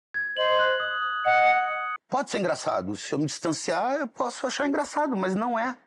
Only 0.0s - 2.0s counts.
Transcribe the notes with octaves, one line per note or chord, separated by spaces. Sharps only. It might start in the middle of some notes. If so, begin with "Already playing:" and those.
G#6
C5 D#5 F#7
F#6
D#6
D#6
D#5 F#5 C#7
C#7
D#6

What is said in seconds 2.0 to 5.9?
Pode ser engraçado. Se eu me distanciar, eu posso achar engraçado, mas não é.